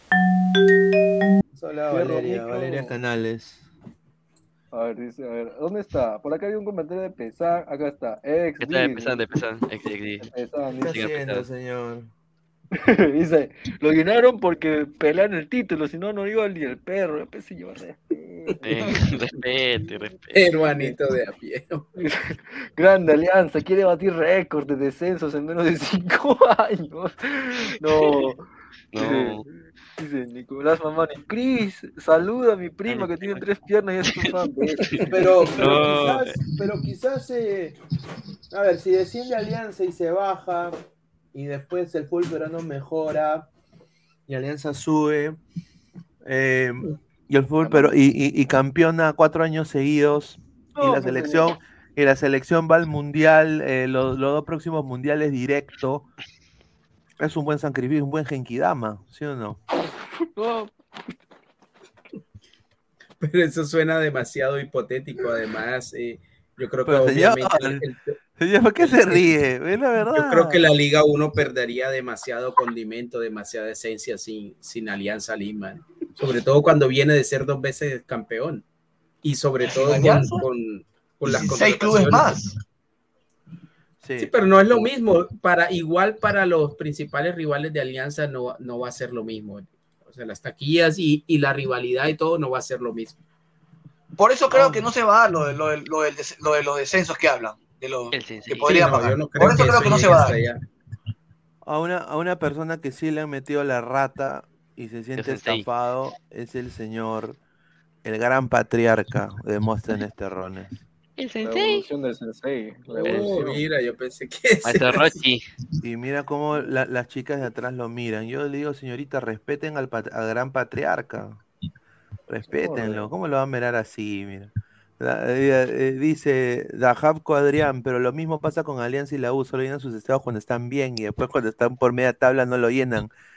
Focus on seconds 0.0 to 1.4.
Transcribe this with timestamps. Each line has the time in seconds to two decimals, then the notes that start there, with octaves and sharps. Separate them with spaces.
0.12 F#3
0.55 G4
0.68 A#6
0.93 D#5
1.21 G3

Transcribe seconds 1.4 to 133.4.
Valeria. Valeria, Canales. A ver, dice, a ver, ¿dónde está? Por acá había un comentario de Pesán, acá está, ex ¿Qué está Disney. empezando, empezando? Ex- ex- di. Pesán, ¿Qué dice. está haciendo, señor? Dice, lo llenaron porque pelean el título, si no, no iba ni el perro. Yo pensé, yo respeto. Eh, respete, respete. Hermanito de a pie. Grande Alianza, quiere batir récord de descensos en menos de cinco años. No. No. Dice, dice Nicolás Mamani, Cris, saluda a mi prima que tiene tres piernas y es tu fan. Pero, pero No. quizás, pero quizás eh, a ver, si desciende Alianza y se baja, y después el fútbol peruano mejora, y Alianza sube, eh, y el fútbol pero y, y- y campeona cuatro años seguidos, y No, la selección, y la selección va al mundial, eh, los, los dos próximos mundiales directo. Es un buen sacrificio, un buen Genkidama, ¿sí o no? Pero eso suena demasiado hipotético, además. eh, yo creo que obviamente el- ¿por qué se ríe? Es la verdad. Yo creo que la Liga 1 perdería demasiado condimento, demasiada esencia sin, sin Alianza Lima. Sobre todo cuando viene de ser dos veces campeón. Y sobre todo con, Alianza? con, con las 16 clubes más. Sí. Sí, pero no es lo mismo. Para, igual para los principales rivales de Alianza no, no va a ser lo mismo. O sea, las taquillas y, y la rivalidad y todo no va a ser lo mismo. Por eso creo que no se va a dar lo de, lo de- lo del des- lo de los descensos que hablan. De lo que podría Sí, no, no Por eso que creo que no se va a dar. allá. A una, a una persona que sí le han metido la rata y se siente sensei. estafado es el señor, el gran patriarca de Móstenes Terrones. El la sensei. evolución del sensei. La Oh, mira, yo pensé que Maestro Rochi. Y mira cómo la- las chicas de atrás lo miran. Yo le digo, señorita, respeten al, al gran patriarca. Respétenlo. ¿Cómo lo van a mirar así? Mira. Eh, dice Dajabco Adrián, pero lo mismo pasa con Alianza y la U, solo llenan sus estados cuando están bien y después cuando están por media tabla no lo llenan.